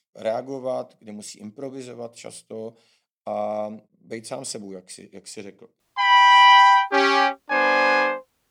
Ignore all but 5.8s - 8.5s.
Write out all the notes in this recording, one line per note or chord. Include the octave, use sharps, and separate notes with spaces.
G5 B5
C#4 G4
G3 B3 D4 C5 G#5